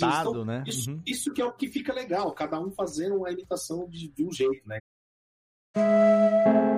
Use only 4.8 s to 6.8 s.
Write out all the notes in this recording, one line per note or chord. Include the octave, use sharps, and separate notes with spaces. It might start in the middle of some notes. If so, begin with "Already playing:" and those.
G#3 E5
A3 C4 G#4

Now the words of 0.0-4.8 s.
cantado, Então, né? Isso, Uhum. isso que é o que fica legal, cada um fazendo uma imitação de, de um jeito, né?